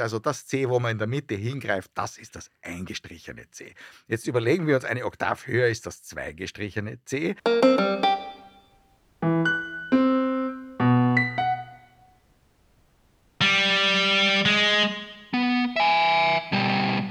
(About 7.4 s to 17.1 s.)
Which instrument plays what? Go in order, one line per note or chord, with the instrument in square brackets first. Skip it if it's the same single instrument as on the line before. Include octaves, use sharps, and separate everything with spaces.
[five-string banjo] A#3
C4
G3
G4
[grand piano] E3
F#6
C4
B2
B6
F#5
[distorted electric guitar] G3
G#3
[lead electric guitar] B3
E5 G#5
B2 G3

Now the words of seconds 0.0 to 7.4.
Also das C, wo man in der Mitte hingreift, das ist das eingestrichene C. Jetzt überlegen wir uns, eine Oktav höher ist das zweigestrichene C.